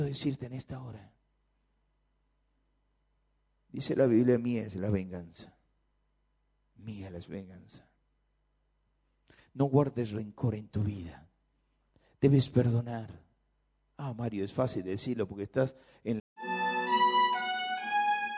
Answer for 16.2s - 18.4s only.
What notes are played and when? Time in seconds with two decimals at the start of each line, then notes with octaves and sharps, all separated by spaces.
16.42 F#3 B3 A5
16.88 B5
17.35 F#5
17.81 G#5